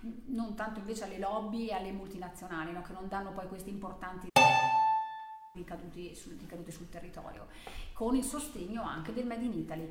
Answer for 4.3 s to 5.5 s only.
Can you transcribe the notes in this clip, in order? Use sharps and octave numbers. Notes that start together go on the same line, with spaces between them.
A5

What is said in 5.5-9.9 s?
ricaduti sul, ricadute sul territorio, con il sostegno anche del Made in Italy.